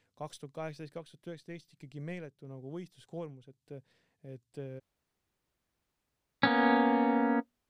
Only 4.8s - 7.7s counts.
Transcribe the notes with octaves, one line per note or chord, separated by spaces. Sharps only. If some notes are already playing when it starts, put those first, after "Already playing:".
A#3 B3 C#4